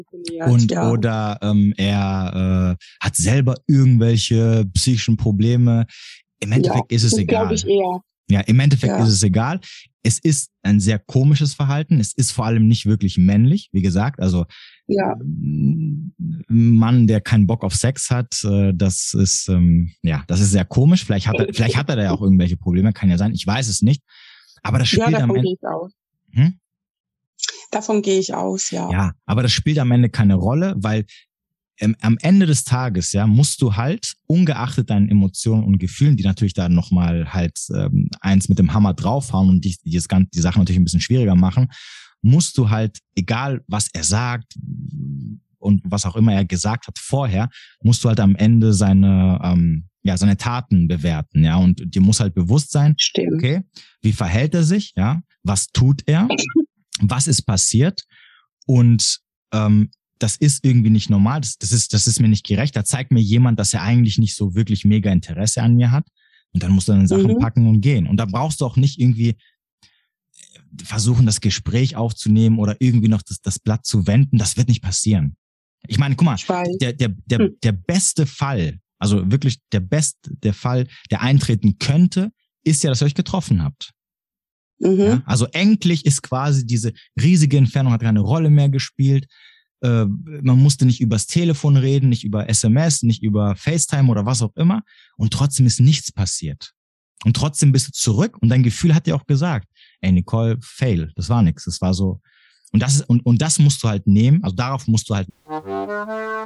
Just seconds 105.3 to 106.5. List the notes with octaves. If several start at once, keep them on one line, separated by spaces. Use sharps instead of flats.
D#3
G2
G#3
A3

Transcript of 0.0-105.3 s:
Und ja. oder ähm, er äh, hat selber irgendwelche psychischen Probleme. Im Endeffekt ja, ist es egal. Ich eher. Ja, im Endeffekt ja. ist es egal. Es ist ein sehr komisches Verhalten. Es ist vor allem nicht wirklich männlich, wie gesagt. Also ja. ein Mann, der keinen Bock auf Sex hat, äh, das ist ähm, ja, das ist sehr komisch. Vielleicht hat er, vielleicht hat er da ja auch irgendwelche Probleme, kann ja sein. Ich weiß es nicht. Aber das spielt ja, am Ende. Hm? Davon gehe ich aus, ja. Ja, aber das spielt am Ende keine Rolle, weil ähm, am Ende des Tages, ja, musst du halt, ungeachtet deinen Emotionen und Gefühlen, die natürlich da nochmal halt ähm, eins mit dem Hammer draufhauen und die, die, das Ganze, die Sache natürlich ein bisschen schwieriger machen, musst du halt, egal was er sagt und was auch immer er gesagt hat vorher, musst du halt am Ende seine, ähm, ja, seine Taten bewerten, ja, und dir muss halt bewusst sein, Stimmt. okay, wie verhält er sich, ja, was tut er, was ist passiert und ähm, das ist irgendwie nicht normal, das, das, ist, das ist mir nicht gerecht. Da zeigt mir jemand, dass er eigentlich nicht so wirklich mega Interesse an mir hat. Und dann musst du deine Sachen mhm. packen und gehen. Und da brauchst du auch nicht irgendwie äh, versuchen, das Gespräch aufzunehmen oder irgendwie noch das, das Blatt zu wenden. Das wird nicht passieren. Ich meine, guck mal, der, der, der, hm. der beste Fall, also wirklich der beste, der Fall, der eintreten könnte, ist ja, dass ihr euch getroffen habt. Mhm. Ja, also endlich ist quasi diese riesige Entfernung hat keine Rolle mehr gespielt äh, man musste nicht übers Telefon reden, nicht über SMS, nicht über FaceTime oder was auch immer. Und trotzdem ist nichts passiert. Und trotzdem bist du zurück und dein Gefühl hat dir auch gesagt, ey Nicole, fail, das war nix. Das war so. Und das ist, und, und das musst du halt nehmen, also darauf musst du halt